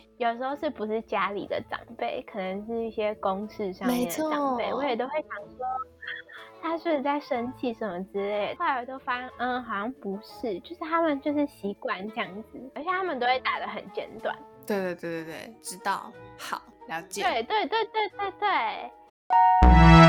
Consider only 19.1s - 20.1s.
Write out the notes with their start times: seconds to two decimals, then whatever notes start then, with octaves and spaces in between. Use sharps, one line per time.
19.30 F#5 A#5
19.62 B1 E3 E5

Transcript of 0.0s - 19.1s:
有时候是不是家里的长辈，可能是一些公事上面的长辈，我也都会想说，他是在生气什么之类。后来都发现，嗯，好像不是，就是他们就是习惯这样子，而且他们都会打的很简短。对对对对对，知道，好了解。对对对对对对，